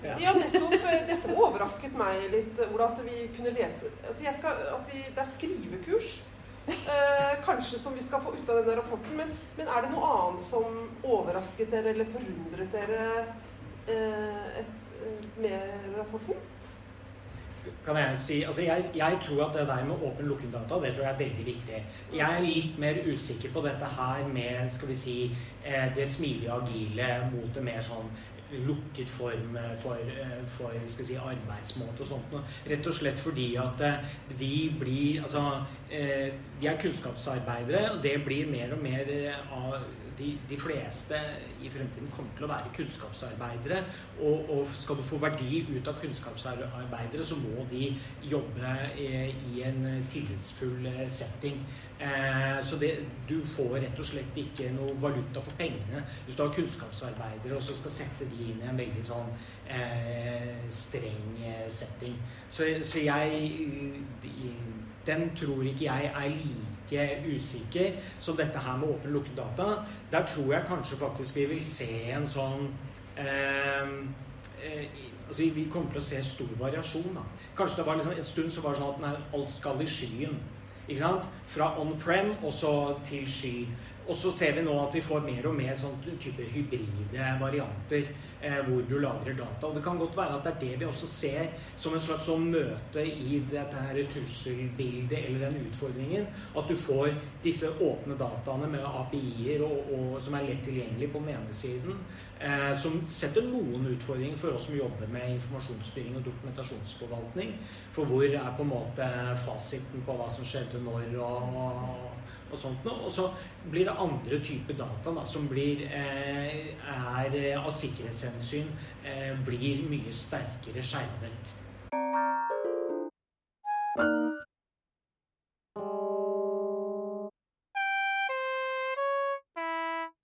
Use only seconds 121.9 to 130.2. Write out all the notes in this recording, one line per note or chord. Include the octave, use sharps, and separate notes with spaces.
C4 D5 A5 A#5 C#7 D7
A#5 C#6 D6 F6 G6 A6
G#4 A#4 C5 D5
F4 G4 A4 C5
D4 E4
G#5
A#3 D#4 D5 F6 F#6
G3 G#3
G5
C5
C#5
E4